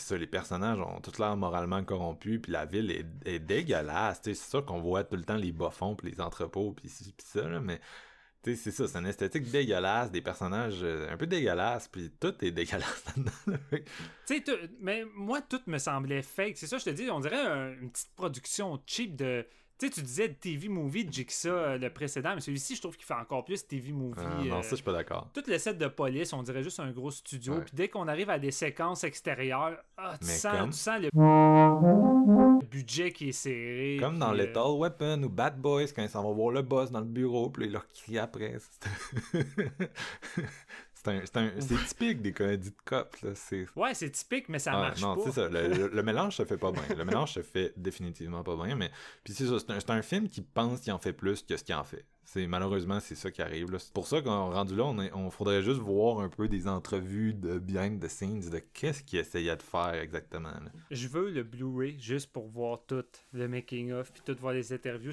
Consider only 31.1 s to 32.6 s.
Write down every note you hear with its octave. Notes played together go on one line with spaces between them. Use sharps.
D#3
F3
G#3
C4
G#3
C4